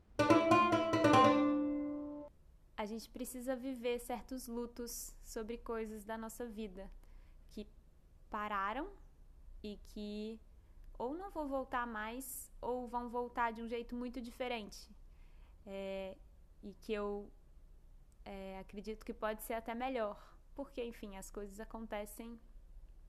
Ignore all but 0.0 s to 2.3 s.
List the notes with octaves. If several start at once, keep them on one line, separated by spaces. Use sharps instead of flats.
D4
E4
F4
E4
E4
D4
C4
D4